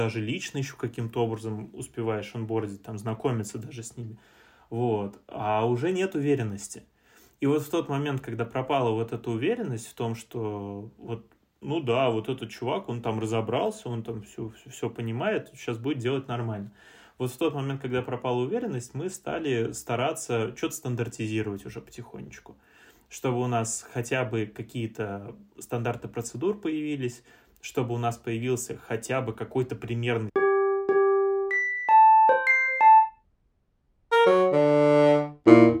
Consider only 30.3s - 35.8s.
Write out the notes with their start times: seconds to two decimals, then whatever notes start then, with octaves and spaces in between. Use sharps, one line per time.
30.36 G4
30.89 G4
31.51 B6
31.89 A5
32.29 C5
32.47 C7
32.81 A5
34.12 A#4
34.27 F#3
34.53 D3
35.47 A#2 D#4 E4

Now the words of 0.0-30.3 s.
даже лично еще каким-то образом успеваешь онбордить, там, знакомиться даже с ними, вот, а уже нет уверенности. И вот в тот момент, когда пропала вот эта уверенность в том, что вот, ну да, вот этот чувак, он там разобрался, он там все, все, все понимает, сейчас будет делать нормально. Вот в тот момент, когда пропала уверенность, мы стали стараться что-то стандартизировать уже потихонечку, чтобы у нас хотя бы какие-то стандарты процедур появились, чтобы у нас появился хотя бы какой-то примерный